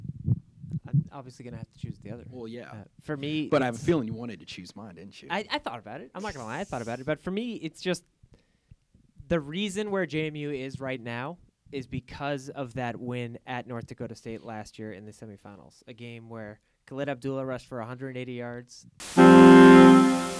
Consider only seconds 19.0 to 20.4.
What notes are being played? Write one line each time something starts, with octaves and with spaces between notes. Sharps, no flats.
F3 G3 C4